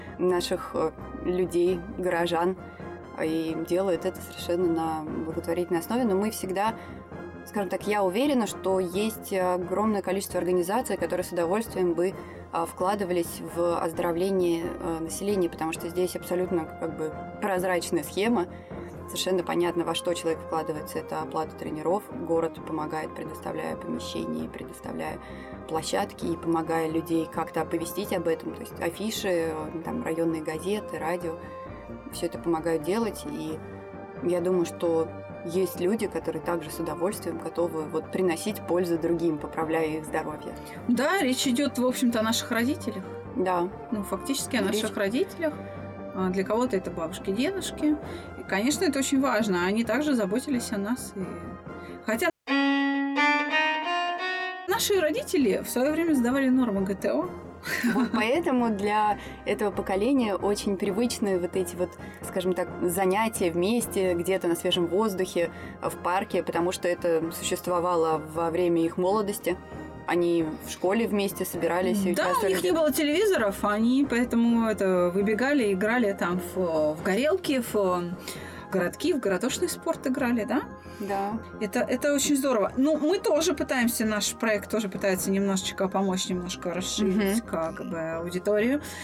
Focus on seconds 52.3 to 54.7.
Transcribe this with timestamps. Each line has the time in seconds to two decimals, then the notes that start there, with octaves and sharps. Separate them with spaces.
52.48 C#4
53.16 D4
53.51 D#4
53.84 F4
54.19 F#4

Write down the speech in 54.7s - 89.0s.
наши родители в свое время сдавали нормы ГТО. Вот поэтому для этого поколения очень привычны вот эти вот, скажем так, занятия вместе, где-то на свежем воздухе, в парке, потому что это существовало во время их молодости. Они в школе вместе собирались и Да, у них не было телевизоров, они поэтому это выбегали, играли там в, в горелки, в городки, в городошный спорт играли, да? Да. Это, это очень здорово. Ну, мы тоже пытаемся, наш проект тоже пытается немножечко помочь, немножко расширить Мгм. как бы аудиторию.